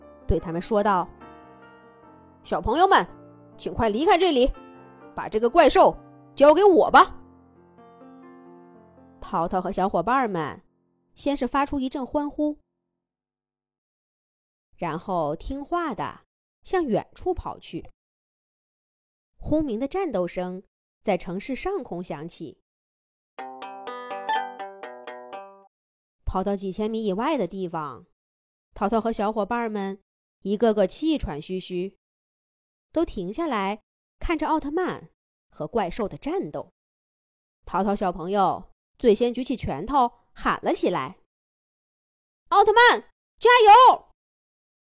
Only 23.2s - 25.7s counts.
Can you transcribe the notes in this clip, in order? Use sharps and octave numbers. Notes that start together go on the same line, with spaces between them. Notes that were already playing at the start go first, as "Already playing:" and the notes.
C3
G3
B3
G3
A5
B3 G5
G3
B2
B2
G3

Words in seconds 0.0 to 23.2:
对他们说道：“小朋友们，请快离开这里。”把这个怪兽交给我吧！淘淘和小伙伴们先是发出一阵欢呼，然后听话的向远处跑去。轰鸣的战斗声在城市上空响起。